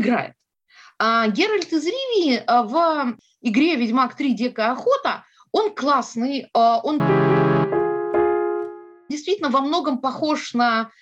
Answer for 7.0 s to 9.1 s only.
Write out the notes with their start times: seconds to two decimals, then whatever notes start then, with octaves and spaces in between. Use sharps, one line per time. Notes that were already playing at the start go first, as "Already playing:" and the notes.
Already playing: C#3 E3 G#3
7.09 G4
7.30 G4
7.72 F4 G#4
8.14 F4 G#4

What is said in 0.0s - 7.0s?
играет. А Геральт из Ривии в игре «Ведьмак 3. Дикая охота» он классный, а, он